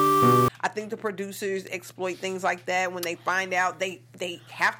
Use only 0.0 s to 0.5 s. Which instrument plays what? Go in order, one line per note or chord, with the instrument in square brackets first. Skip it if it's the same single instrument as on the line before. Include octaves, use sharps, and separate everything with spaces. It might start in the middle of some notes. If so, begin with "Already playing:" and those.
Already playing: [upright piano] D3 [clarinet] G4
[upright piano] B2